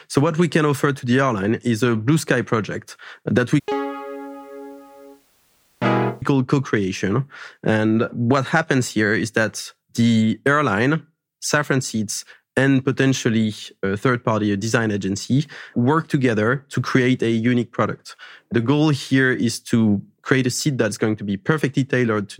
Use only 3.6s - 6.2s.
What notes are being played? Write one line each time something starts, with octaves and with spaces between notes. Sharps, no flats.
C#4 G#4
B2 G3 G#3 A#3 E4 G#4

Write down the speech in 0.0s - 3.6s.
So what we can offer to the airline is a blue sky project that we